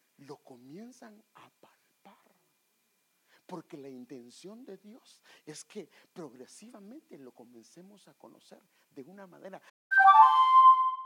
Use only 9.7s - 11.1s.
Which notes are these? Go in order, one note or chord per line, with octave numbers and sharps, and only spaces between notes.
G6
G5
D6
A5
C6